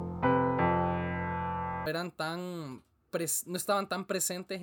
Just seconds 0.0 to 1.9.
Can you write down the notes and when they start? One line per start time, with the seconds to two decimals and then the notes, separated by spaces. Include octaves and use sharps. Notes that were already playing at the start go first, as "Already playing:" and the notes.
Already playing: F1 F3
0.22 C3 B4
0.58 F2